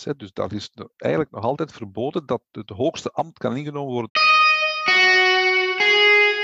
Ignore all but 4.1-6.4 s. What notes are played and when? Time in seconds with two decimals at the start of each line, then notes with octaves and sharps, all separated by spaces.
4.16 D#5
4.88 F#4
5.80 G#4